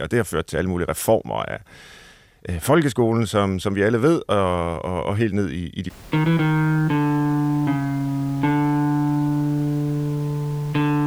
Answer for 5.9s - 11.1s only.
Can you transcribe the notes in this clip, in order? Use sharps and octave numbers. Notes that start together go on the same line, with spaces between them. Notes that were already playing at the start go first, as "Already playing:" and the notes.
D#3
E3
D#3
D3
C#3
D3
D3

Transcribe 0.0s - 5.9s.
Og det har ført til alle mulige reformer af øh, folkeskolen, som, som vi alle ved, og, og, og helt ned i, i de